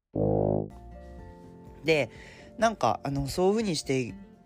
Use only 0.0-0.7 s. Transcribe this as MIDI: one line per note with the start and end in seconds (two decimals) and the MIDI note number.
0.15 0.59 32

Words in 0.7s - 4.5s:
でなんかあのそういう風にして